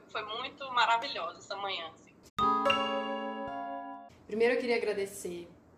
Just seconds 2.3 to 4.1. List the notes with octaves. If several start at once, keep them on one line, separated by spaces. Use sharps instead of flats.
A3 C#4 G4 G#4 G5 B5 D#6
C#5 E6 F7
F5